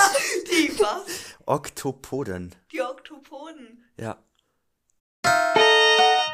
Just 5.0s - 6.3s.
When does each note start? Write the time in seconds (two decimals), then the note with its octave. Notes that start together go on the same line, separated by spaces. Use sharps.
5.24 D#4 F4 E5
5.56 A4 D#5 A#5
5.98 F#5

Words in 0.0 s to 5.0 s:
die was? Oktopoden. Die Oktopoden. Ja.